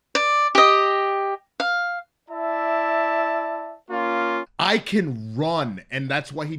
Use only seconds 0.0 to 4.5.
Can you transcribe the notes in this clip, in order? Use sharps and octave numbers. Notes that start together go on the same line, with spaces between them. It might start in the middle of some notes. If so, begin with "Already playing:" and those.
D5
G4 D#5
F5
E4 D5 E5 A5
A#3 C#4 F4